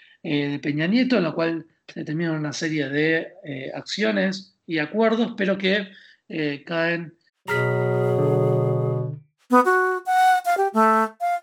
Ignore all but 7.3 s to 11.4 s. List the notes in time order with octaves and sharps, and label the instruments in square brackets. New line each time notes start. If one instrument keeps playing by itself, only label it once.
[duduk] B2 [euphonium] F#3 [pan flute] G#4 [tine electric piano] A#5 F6 B6
[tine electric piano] D3
[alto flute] B3
F#4
F#5
F5
G4
A3
F5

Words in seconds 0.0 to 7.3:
de Peña Nieto, en la cual se determinaron una serie de acciones y acuerdos, pero que caen